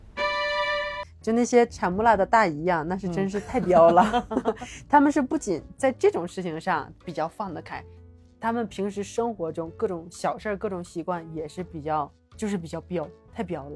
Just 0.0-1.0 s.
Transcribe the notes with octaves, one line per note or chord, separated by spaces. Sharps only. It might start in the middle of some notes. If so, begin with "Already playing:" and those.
D5 B5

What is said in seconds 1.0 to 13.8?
就那些产木辣的大姨啊、那是真是太彪了。他们是不仅在这种事情上比较放得开，他们平时生活中各种小事儿、各种习惯也是比较，就是比较彪，太彪了。